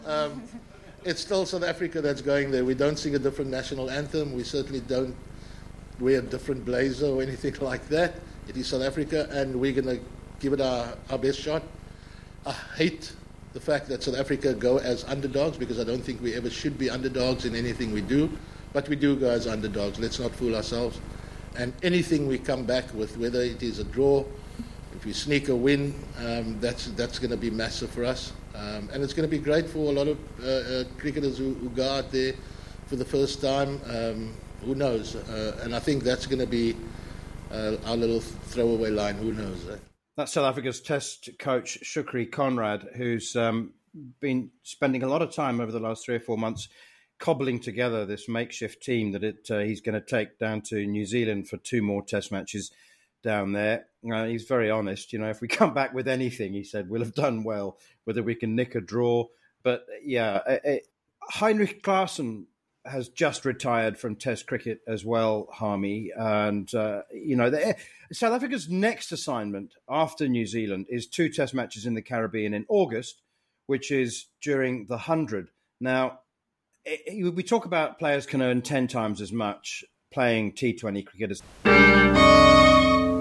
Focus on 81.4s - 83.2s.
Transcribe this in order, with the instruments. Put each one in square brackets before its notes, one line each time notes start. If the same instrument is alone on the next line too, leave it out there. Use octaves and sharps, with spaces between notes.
[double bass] C2 D4 [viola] G3 [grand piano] G#3 A#4 E7
[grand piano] F2 [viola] D#5 C#6